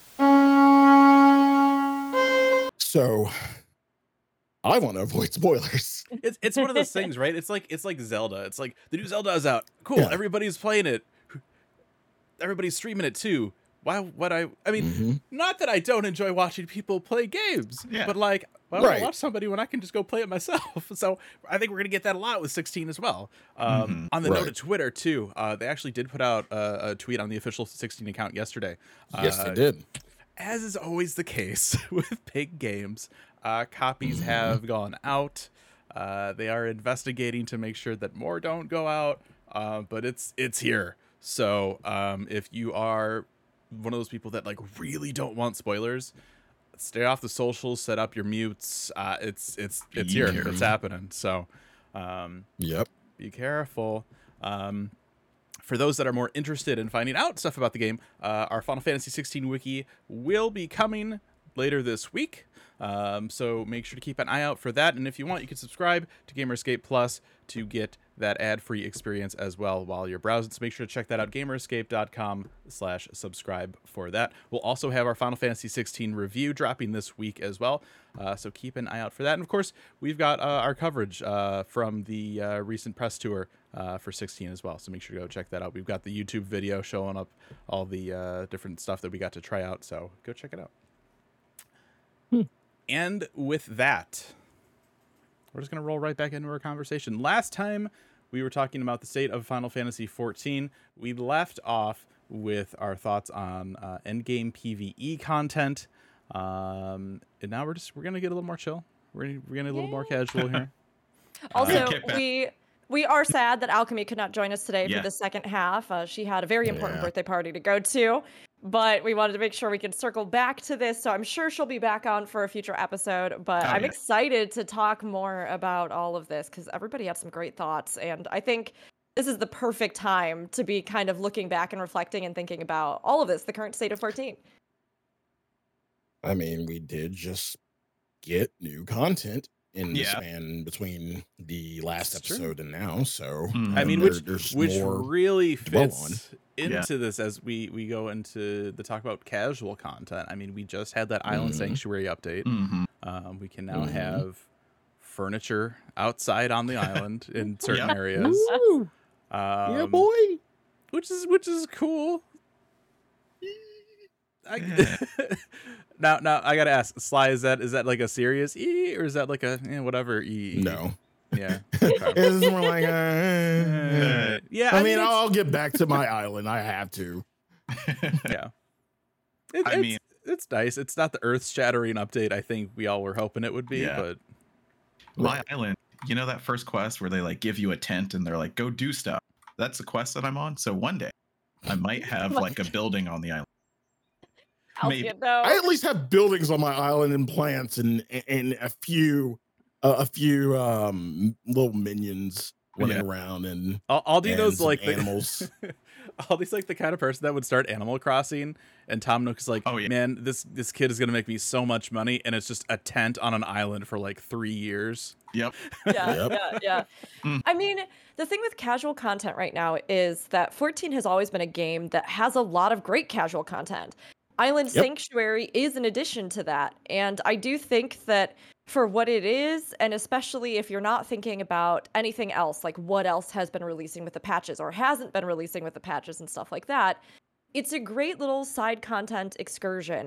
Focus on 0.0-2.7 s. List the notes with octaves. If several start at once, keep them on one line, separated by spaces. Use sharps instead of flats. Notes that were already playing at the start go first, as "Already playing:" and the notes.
C#4
C5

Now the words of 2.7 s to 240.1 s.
So I want to avoid spoilers. It's it's one of those things, right? It's like it's like Zelda. It's like the new Zelda is out. Cool. Yeah. Everybody's playing it. Everybody's streaming it too. Why would I? I mean, Mhm. not that I don't enjoy watching people play games, Yeah. but like, why would Right. I watch somebody when I can just go play it myself? So I think we're gonna get that a lot with 16 as well. Um, Mhm. On the note of Twitter too, uh, they actually did put out uh, a tweet on the official 16 account yesterday. yes, Uh, they did. as is always the case with big games, uh, copies have gone out. Uh, they are investigating to make sure that more don't go out, uh, but it's it's here. So um, if you are one of those people that like really don't want spoilers, stay off the socials, set up your mutes. Uh, it's it's it's here. careful. It's happening. So um, Yep. be careful. Um, for those that are more interested in finding out stuff about the game, uh, our Final Fantasy 16 wiki will be coming later this week. Um, so make sure to keep an eye out for that. And if you want, you can subscribe to Gamerscape Plus to get that ad-free experience as well while you're browsing. So make sure to check that out, gamerscape.com slash subscribe for that. We'll also have our Final Fantasy 16 review dropping this week as well. Uh, so keep an eye out for that. And of course, we've got uh, our coverage uh, from the uh, recent press tour uh, for 16 as well. So make sure to go check that out. We've got the YouTube video showing up all the uh, different stuff that we got to try out. So go check it out. And with that, we're just going to roll right back into our conversation. Last time we were talking about the state of Final Fantasy XIV, we left off with our thoughts on uh, endgame PVE content. Um, and now we're just we're gonna get a little more chill. We're gonna, we're gonna get a little more casual here. Also, kick we we are sad that Alchemy could not join us today Yeah. for the second half. Uh, she had a very important Yeah. birthday party to go to, but we wanted to make sure we could circle back to this. So I'm sure she'll be back on for a future episode. But Oh, I'm yeah. excited to talk more about all of this because everybody had some great thoughts, and I think this is the perfect time to be kind of looking back and reflecting and thinking about all of this, the current state of 14. I mean, we did just get new content in the Yeah. span between the last It's true. episode and now. So Mm. I mean, there- which which really dwell fits into Yeah. this as we we go into the talk about casual content. I mean, we just had that Island Mhm. Sanctuary update. Mhm. Um, we can now Mhm. have furniture outside on the island in certain Yep. areas. Woo! Um, yeah, boy. which is which is cool. I, now, now I gotta ask, Sly, is that is that like a serious E or is that like a eh, whatever E? No, yeah, it's more like. Uh, yeah. I mean, it's- I'll get back to my island. I have to. yeah. It, I it's, mean- it's nice. It's not the earth shattering update I think we all were hoping it would be, Yeah. but My island. You know that first quest where they like give you a tent and they're like, go do stuff. That's the quest that I'm on. So one day I might have like a building on the island. Maybe. Alfie, though. I at least have buildings on my island and plants and and a few uh, a few um little minions running Yeah. around and, I'll, I'll do and those some like the, animals. I'll be like the kind of person that would start Animal Crossing, and Tom Nook is like, Oh, yeah. man, this this kid is gonna make me so much money, and it's just a tent on an island for like three years. Yep. yeah, Yep. yeah, yeah. Mm. I mean, the thing with casual content right now is that 14 has always been a game that has a lot of great casual content. Island Yep. Sanctuary is an addition to that. And I do think that for what it is, and especially if you're not thinking about anything else, like what else has been releasing with the patches or hasn't been releasing with the patches and stuff like that, it's a great little side content excursion.